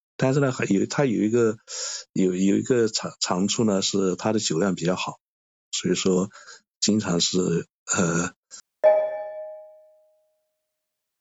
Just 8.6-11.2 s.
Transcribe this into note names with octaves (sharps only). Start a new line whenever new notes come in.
D#5 G#5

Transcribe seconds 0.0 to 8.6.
但是呢，还有他有一个有有一个长长处呢，是他的酒量比较好，所以说经常是呃